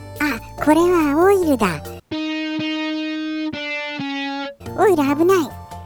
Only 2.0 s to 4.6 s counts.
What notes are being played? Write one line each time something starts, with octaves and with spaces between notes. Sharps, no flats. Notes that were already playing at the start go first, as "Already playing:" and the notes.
D#4
D#4
D4
C#4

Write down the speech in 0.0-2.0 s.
あこれはオイルだ